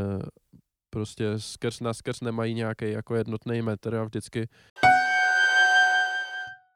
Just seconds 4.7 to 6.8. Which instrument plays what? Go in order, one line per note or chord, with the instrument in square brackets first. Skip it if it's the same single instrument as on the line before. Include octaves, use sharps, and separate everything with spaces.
[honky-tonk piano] F#5 [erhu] G6